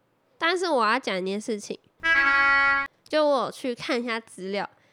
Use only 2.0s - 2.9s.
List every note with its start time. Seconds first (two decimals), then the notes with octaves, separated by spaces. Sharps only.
2.04 E4
2.14 C#4
2.24 C#4